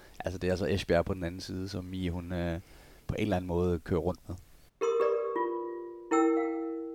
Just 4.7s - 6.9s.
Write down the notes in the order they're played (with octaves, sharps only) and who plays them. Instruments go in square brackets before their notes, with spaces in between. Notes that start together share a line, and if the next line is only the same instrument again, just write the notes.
[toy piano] G4 A#4 C6 D#6
G4 B4 D5
F4
E4 A#4 G5 E6
F5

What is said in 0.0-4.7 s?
Altså det er så Esbjerg på den anden side, som Mie hun øh, på en eller anden måde kører rundt med.